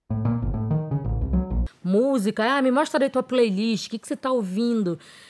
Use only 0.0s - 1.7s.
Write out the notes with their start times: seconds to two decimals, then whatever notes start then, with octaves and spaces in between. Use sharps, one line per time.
0.10 A2
0.25 A#2
0.42 G1
0.54 A2
0.71 D#3
0.91 C#3
1.05 A1
1.21 C2
1.33 F#3
1.50 A#1